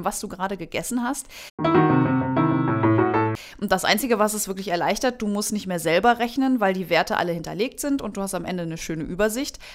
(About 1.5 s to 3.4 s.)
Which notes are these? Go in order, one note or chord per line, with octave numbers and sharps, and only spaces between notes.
D#3
E4
D#3 F#4
C3
C3
C3
D#3 E4
C3
A2
A2
A2 F#4
A2 A4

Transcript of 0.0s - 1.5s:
was du gerade gegessen hast.